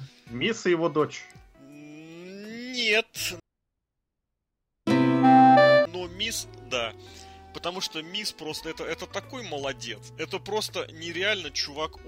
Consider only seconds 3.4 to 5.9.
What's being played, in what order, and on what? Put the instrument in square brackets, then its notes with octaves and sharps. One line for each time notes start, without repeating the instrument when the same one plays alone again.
[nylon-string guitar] C3 B3 E4
[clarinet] C4
D5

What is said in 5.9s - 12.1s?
но Мисс, да. Потому что Мисс просто это, это такой молодец. Это просто нереально чувак